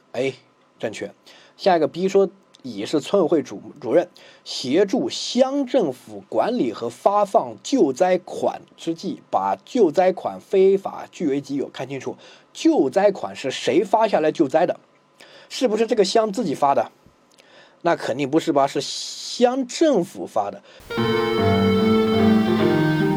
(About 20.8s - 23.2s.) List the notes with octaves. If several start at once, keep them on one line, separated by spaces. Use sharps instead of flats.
A#4
A#2 A4
G2
A2
G2 A4
A2 G4
F3
D#3 D#4
G3